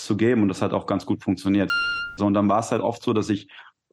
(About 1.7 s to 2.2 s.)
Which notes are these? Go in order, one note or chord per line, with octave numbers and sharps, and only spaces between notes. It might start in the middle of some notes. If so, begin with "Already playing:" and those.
Already playing: F6